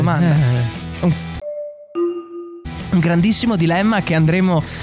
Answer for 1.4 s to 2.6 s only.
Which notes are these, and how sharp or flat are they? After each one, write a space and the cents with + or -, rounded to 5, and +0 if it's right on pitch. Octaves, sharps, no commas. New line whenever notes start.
D5 +10
F4 -25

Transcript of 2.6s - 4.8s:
un grandissimo dilemma che andremo